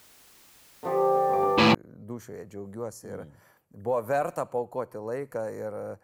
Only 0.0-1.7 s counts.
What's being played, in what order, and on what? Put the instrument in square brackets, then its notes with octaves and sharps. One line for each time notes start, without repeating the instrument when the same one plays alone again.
[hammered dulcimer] D3 F3 G4
A4
G2 G#5 D6
D4
[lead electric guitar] D#2 A2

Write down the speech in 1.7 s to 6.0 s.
dušioje džiaugiuosi ir buvo verta paukoti laiką ir